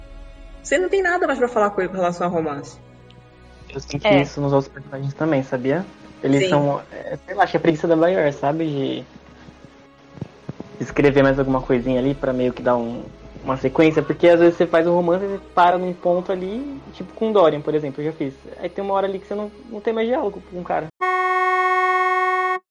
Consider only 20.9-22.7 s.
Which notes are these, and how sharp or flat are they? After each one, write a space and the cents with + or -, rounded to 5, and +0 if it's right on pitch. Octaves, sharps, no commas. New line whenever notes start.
F#4 +0 C#6 -30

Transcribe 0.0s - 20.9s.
Você não tem nada mais pra falar com ele com relação a romance. Eu sinto É. isso nos outros personagens também, sabia? Eles Sim. são, é, sei lá, acho que é preguiça da maior, sabe? De escrever mais alguma coisinha ali pra meio que dar um- uma sequência, porque às vezes você faz um romance e você para num ponto ali, tipo com Dorian, por exemplo, eu já fiz. Aí tem uma hora ali que você não, não tem mais diálogo com o cara.